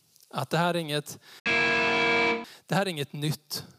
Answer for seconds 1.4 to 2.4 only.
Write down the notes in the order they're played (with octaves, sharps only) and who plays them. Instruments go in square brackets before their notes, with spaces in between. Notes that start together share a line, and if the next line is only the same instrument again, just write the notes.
[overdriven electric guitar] A#3 E4